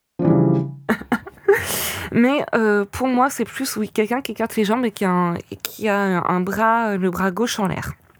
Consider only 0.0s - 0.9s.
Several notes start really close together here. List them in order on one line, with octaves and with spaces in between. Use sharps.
F3 D4 E3 G3 C#3